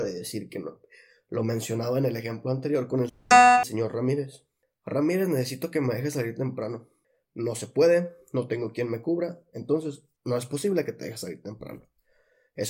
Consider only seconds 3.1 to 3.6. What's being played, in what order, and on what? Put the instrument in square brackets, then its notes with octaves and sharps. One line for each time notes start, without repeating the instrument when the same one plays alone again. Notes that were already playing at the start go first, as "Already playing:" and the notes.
[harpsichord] B3